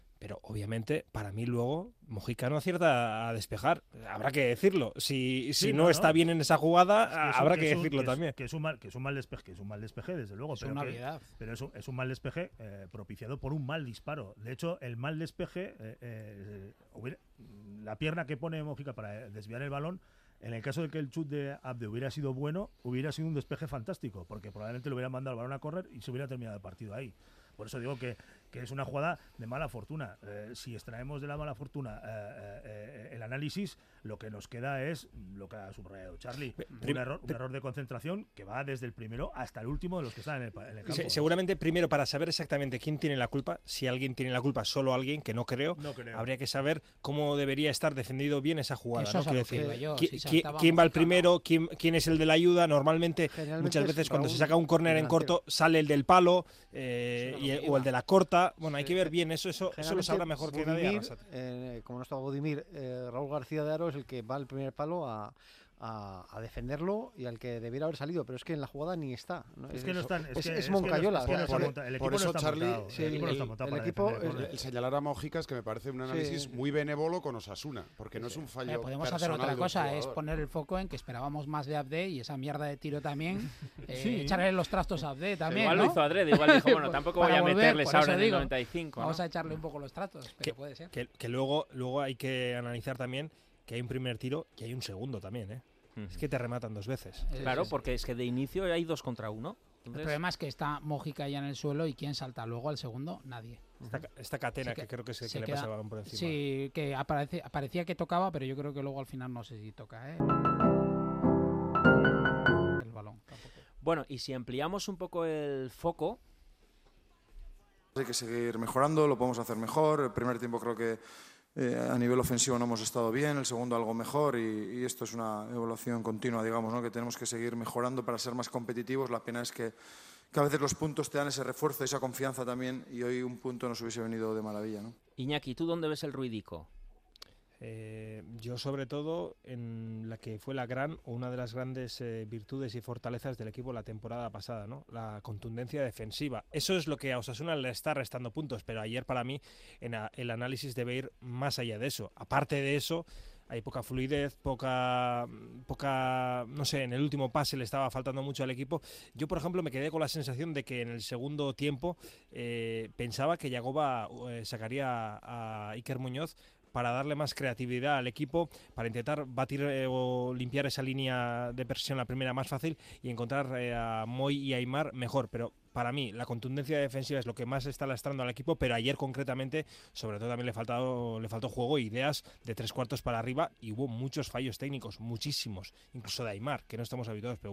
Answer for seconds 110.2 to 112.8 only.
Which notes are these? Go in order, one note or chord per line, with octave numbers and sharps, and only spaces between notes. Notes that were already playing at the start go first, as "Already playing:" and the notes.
Already playing: D#2 C#3 E3 G3
E6
E6
C2 C3 E3 G3 E6
F2 C3 E3 G3
E6
C#2 C3 D#3 G3 F6
F#6
F#6
F#2 C#3 F3 F#6